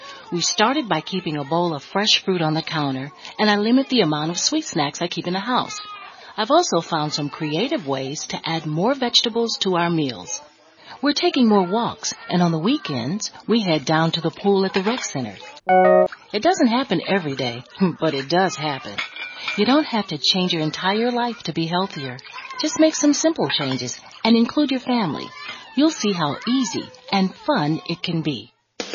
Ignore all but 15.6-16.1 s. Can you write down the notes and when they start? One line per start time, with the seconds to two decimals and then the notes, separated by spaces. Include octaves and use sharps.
15.69 F#3 F#5
15.85 D#5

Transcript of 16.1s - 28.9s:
It doesn't happen every day, but it does happen. You don't have to change your entire life to be healthier. Just make some simple changes and include your family. You'll see how easy and fun it can be.